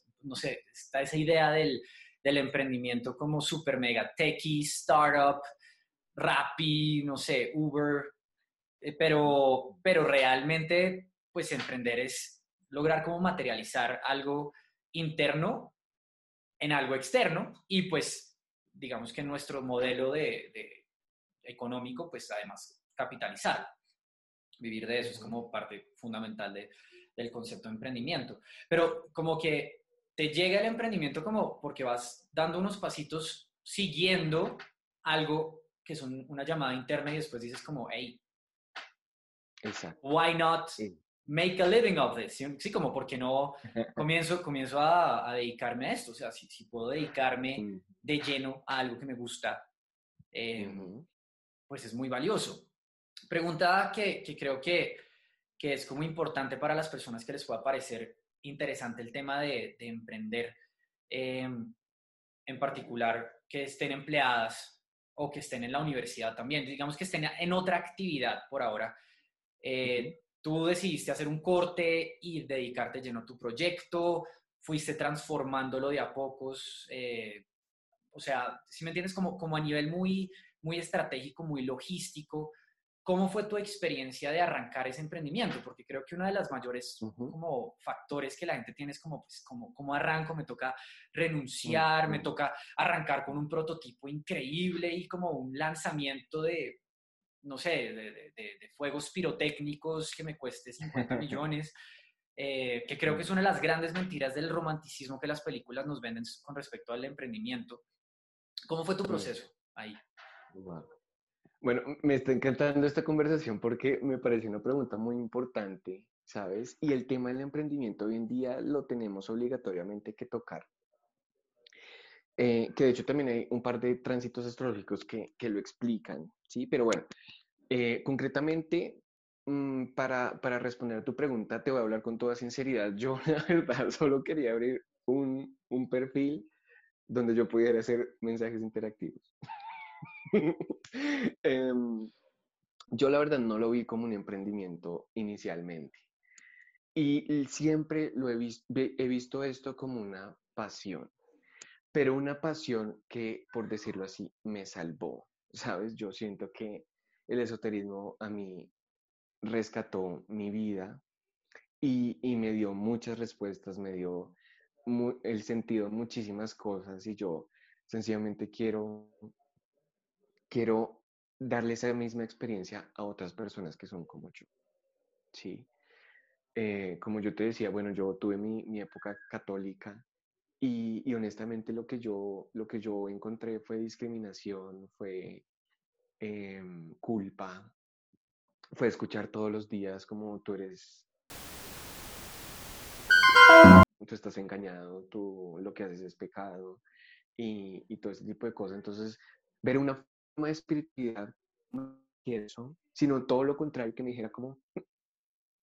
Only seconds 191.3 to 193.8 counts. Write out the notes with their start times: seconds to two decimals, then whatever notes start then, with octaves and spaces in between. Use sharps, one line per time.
193.10 F#6 G6
193.23 C6
193.35 B4 C6 F6 G6
193.49 E4
193.64 F#2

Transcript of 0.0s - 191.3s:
no sé, está esa idea del, del emprendimiento como super mega techie, startup, Rappi, no sé, Uber, eh, pero, pero realmente, pues emprender es lograr como materializar algo interno en algo externo y pues digamos que nuestro modelo de, económico, pues además capitalizar. Vivir de eso es como parte fundamental del concepto de emprendimiento. Pero como que te llega el emprendimiento como porque vas dando unos pasitos siguiendo algo que son una llamada interna y después dices como, hey, why not make a living of this? Sí, como porque no comienzo, comienzo a, dedicarme a esto, o sea, si, si puedo dedicarme de lleno a algo que me gusta, eh, pues es muy valioso. Pregunta que, que creo que, que, es como importante para las personas que les pueda parecer interesante el tema de, de emprender, eh, en particular que estén empleadas o que estén en la universidad también, digamos que estén en otra actividad por ahora. Eh, tú decidiste hacer un corte y dedicarte lleno a tu proyecto, fuiste transformándolo de a pocos, eh, o sea, si me entiendes, como, como a nivel muy, muy estratégico, muy logístico, ¿Cómo fue tu experiencia de arrancar ese emprendimiento? Porque creo que uno de los mayores como factores que la gente tiene es como, pues, como, como arranco, me toca renunciar, me toca arrancar con un prototipo increíble y como un lanzamiento de, no sé, de, de, fuegos pirotécnicos que me cueste 50 millones, eh, que creo que es una de las grandes mentiras del romanticismo que las películas nos venden con respecto al emprendimiento. ¿Cómo fue tu proceso ahí? Bueno, me está encantando esta conversación porque me parece una pregunta muy importante, ¿sabes? Y el tema del emprendimiento hoy en día lo tenemos obligatoriamente que tocar. Eh, que de hecho también hay un par de tránsitos astrológicos que, que lo explican, ¿sí? Pero bueno, eh, concretamente, mm, para, para, responder a tu pregunta, te voy a hablar con toda sinceridad. Yo, la verdad, solo quería abrir un, un perfil donde yo pudiera hacer mensajes interactivos. Em, yo la verdad no lo vi como un emprendimiento inicialmente. Y siempre lo he, he visto esto como una pasión, pero una pasión que, por decirlo así, me salvó. ¿Sabes? Yo siento que el esoterismo a mí rescató mi vida y, y me dio muchas respuestas, me dio el sentido de muchísimas cosas y yo sencillamente quiero quiero darle esa misma experiencia a otras personas que son como yo. Sí. Eh, como yo te decía, bueno, yo tuve mi, mi época católica y, y, honestamente lo que, yo, lo que yo encontré fue discriminación, fue em, culpa, fue escuchar todos los días como tú eres